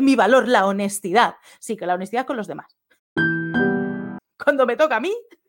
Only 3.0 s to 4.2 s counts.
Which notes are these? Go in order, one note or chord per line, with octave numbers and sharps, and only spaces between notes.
E3 G6
G3 B3 G6